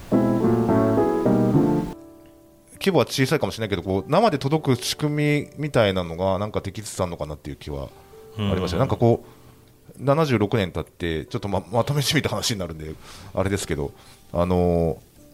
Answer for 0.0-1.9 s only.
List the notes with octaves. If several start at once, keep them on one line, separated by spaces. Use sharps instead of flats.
B2 G#3 C4 E4
A#2 F#3 A3
A2 F#3 A3 C#4
F#3 B3 E4 G#4
B2 G3 A#3 D#4
D3 F3 A3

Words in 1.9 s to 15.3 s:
規模は小さいかもしれないけどこう生で届く仕組みみたいなのがなんかできつつあるのかなっていう気はありました、なんかこう 76年経ってちょっとままとめてみた話になるんで あれですけどあの